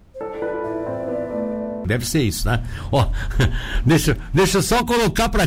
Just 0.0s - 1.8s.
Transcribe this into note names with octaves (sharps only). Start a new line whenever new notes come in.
C5
A4 D5
A4
B4
F4
E4 D5
C4
B3
A3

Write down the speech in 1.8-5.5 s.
deve ser isso, né? Ó, deixa, deixa eu só colocar para